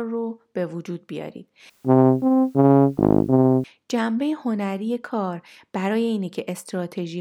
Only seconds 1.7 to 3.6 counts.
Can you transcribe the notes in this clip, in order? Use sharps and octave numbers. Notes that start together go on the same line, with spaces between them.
C3
C4
C#3
G#1
C3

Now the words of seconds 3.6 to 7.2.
جنبه هنری کار برای اینه که استراتژی